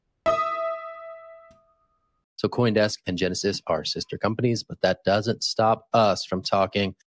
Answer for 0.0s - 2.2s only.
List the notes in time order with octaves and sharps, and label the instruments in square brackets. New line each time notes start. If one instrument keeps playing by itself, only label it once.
[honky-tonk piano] E5 D#6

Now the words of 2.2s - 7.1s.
So Coindesk and Genesis are sister companies, but that doesn't stop us from talking